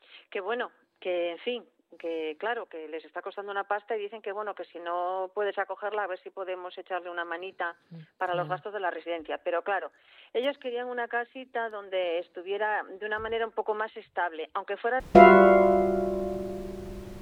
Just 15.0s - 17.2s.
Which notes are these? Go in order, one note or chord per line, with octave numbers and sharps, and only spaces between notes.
G3 F4 F#4 B4 E5 F5